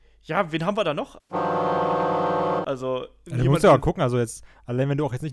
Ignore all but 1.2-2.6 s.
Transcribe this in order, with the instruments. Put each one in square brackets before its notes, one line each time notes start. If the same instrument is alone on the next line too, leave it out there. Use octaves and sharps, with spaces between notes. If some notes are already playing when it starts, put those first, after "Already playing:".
[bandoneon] G2 D#3 F3 F#3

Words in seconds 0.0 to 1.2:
ja, wen haben wir da noch?